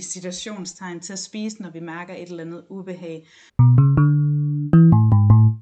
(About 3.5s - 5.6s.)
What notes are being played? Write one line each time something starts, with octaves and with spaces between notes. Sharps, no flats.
B2
C#3
D3
E3
A2
G#2
A2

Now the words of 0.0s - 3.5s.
situationstegn, til at spise, når vi mærker et eller andet ubehag.